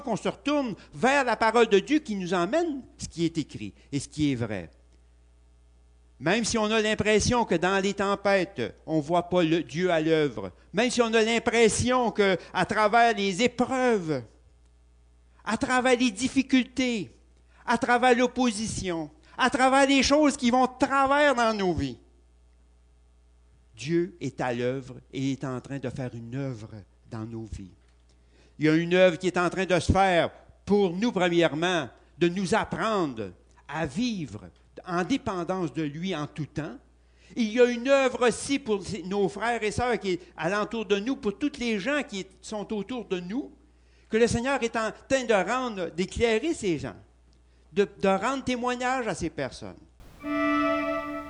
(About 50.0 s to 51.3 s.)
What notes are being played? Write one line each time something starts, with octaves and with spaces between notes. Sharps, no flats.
D4 E5